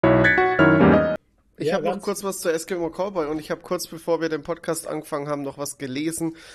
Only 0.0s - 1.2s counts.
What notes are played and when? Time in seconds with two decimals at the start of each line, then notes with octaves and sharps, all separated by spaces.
0.03 B1 E4 F#4 C#5
0.24 F#6 G#6 A6 B6 C#7
0.38 F#4 F#5
0.59 F#2 D#3 E4 C#5 F6
0.80 E2 G#2 G3 A#3 C#4
0.94 D#5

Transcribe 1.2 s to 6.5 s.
ich Ja, habe noch kurz was zu Eskimo Cowboy und ich habe kurz bevor wir den Podcast angefangen haben, noch was gelesen.